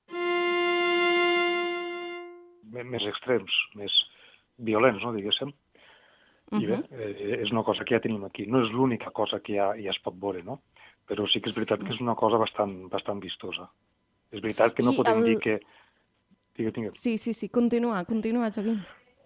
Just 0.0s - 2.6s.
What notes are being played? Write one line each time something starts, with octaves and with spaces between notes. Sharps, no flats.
F4 F5